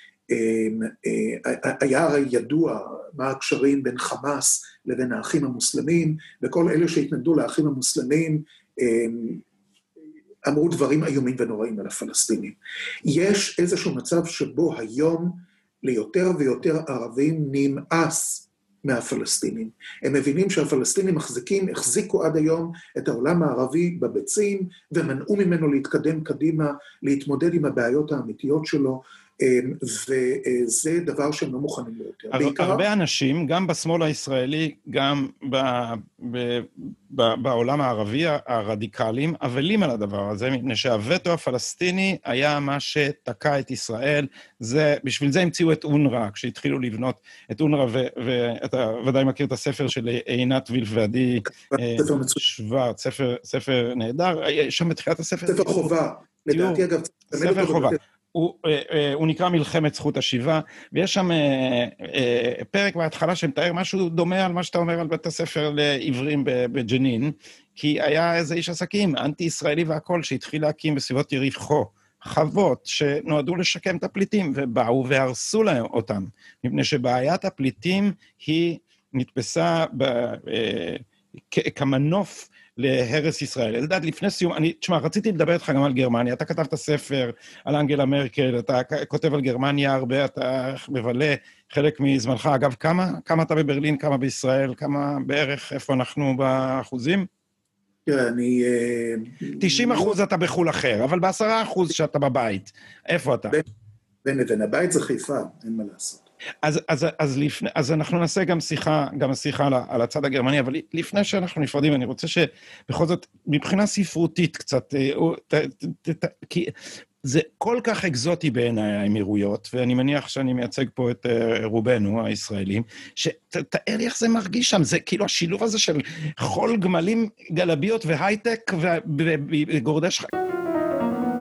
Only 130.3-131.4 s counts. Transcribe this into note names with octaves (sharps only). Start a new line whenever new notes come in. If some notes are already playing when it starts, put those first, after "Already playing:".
F#4
F4
E4
D#4
C#4
A#3
B3
B3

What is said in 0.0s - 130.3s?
אה, היה הרי ידוע מה הקשרים בין חמאס לבין האחים המוסלמים, וכל אלה שהתנגדו לאחים המוסלמים, אמרו דברים איומים ונוראים על הפלסטינים. יש איזשהו מצב שבו היום ליותר ויותר ערבים נמאס מהפלסטינים. הם מבינים שהפלסטינים מחזיקים, החזיקו עד היום את העולם הערבי בביצים, ומנעו ממנו להתקדם קדימה, להתמודד עם הבעיות האמיתיות שלו, וזה דבר שהם לא מוכנים ליותר. בעיקר... הרבה אנשים, גם בשמאל הישראלי, גם ב, ב, ב, בעולם הערבי, הרדיקלים, אבלים על הדבר הזה, מפני שהווטו הפלסטיני היה מה שתקע את ישראל. זה, בשביל זה המציאו את אונר"א, כשהתחילו לבנות את אונר"א, ואתה ודאי מכיר את הספר של עינת וילף ועדי אה, שוורץ, ספר, ספר נהדר, שם בתחילת הספר... ספר חובה, לדעתי אגב. ספר חובה. הוא, אה, אה, הוא נקרא מלחמת זכות השיבה, ויש שם אה, פרק בהתחלה שמתאר משהו דומה על מה שאתה אומר על בית הספר לעיוורים בג'נין, כי היה איזה איש עסקים, אנטי-ישראלי והכול, שהתחיל להקים בסביבות יריחו. חוות שנועדו לשקם את הפליטים, ובאו והרסו להם אותם, מפני שבעיית הפליטים היא נתפסה ב, אה, כמנוף להרס ישראל. אלדד, לפני סיום, אני, תשמע, רציתי לדבר איתך גם על גרמניה, אתה כתבת ספר על אנגלה מרקל, אתה כותב על גרמניה הרבה, אתה מבלה חלק מזמנך. אגב, כמה, כמה אתה בברלין, כמה בישראל, כמה בערך, איפה אנחנו באחוזים? תראה, אני... 90 אה, אחוז אתה בחו"ל אחר, אבל ב-10 אחוז שאתה בבית, איפה אתה? לבין הבית זה חיפה, אין מה לעשות. אז, אז, אז, לפני, אז אנחנו נעשה גם שיחה, גם שיחה על, על הצד הגרמני, אבל לפני שאנחנו נפרדים, אני רוצה שבכל זאת, מבחינה ספרותית קצת, אה, ת, ת, ת, כי זה כל כך אקזוטי בעיניי האמירויות, ואני מניח שאני מייצג פה את uh, רובנו, הישראלים, שתאר לי איך זה מרגיש שם, זה כאילו השילוב הזה של חול גמלים, גלביות והייטק וגורדי שח...